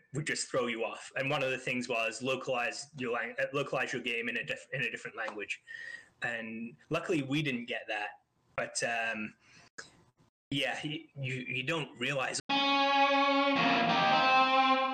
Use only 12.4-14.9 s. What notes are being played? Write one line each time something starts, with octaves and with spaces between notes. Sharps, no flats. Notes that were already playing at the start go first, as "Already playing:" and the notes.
C#4
F2 A#3
D#4 G4
C4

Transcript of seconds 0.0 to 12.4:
would just throw you off. And one of the things was localize your lang- uh, localize your game in a diff- in a different language. And luckily, we didn't get that. But um, yeah, you you don't realize